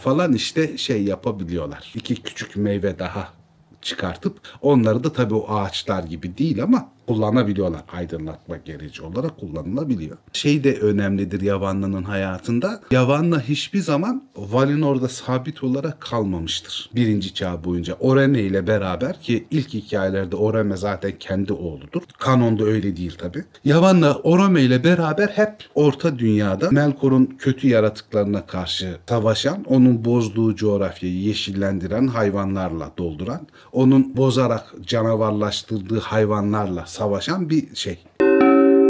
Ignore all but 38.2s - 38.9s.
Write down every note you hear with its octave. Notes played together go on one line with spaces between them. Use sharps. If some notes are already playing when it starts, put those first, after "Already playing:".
Already playing: C#4 E4 G4 C#5
C#4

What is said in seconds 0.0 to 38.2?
falan işte şey yapabiliyorlar. İki küçük meyve daha çıkartıp onları da tabii o ağaçlar gibi değil ama kullanabiliyorlar. Aydınlatma gereci olarak kullanılabiliyor. Şey de önemlidir Yavanlı'nın hayatında. Yavanlı hiçbir zaman Valinor'da sabit olarak kalmamıştır. Birinci çağ boyunca. Orene ile beraber ki ilk hikayelerde Oreme zaten kendi oğludur. Kanonda öyle değil tabii. Yavanlı Orome ile beraber hep Orta Dünya'da Melkor'un kötü yaratıklarına karşı savaşan, onun bozduğu coğrafyayı yeşillendiren hayvanlarla dolduran, onun bozarak canavarlaştırdığı hayvanlarla savaşan bir şey.